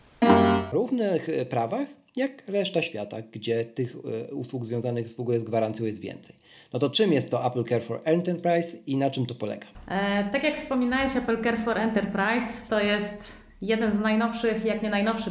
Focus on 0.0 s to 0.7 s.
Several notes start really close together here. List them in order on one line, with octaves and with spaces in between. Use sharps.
A#3 G3 F#2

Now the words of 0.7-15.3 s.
równych e, prawach jak reszta świata, gdzie tych e, usług związanych w ogóle z gwarancją jest więcej. No to czym jest to Apple Care for Enterprise i na czym to polega? E, tak jak wspominałeś, Apple Care for Enterprise to jest jeden z najnowszych, jak nie najnowszy